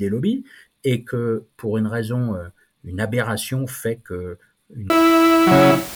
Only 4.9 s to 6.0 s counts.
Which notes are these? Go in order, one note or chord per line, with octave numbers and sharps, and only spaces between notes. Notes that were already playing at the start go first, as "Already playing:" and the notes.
Already playing: E4
C#3 F#3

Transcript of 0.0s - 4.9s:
des lobbies, et que pour une raison, une aberration fait que une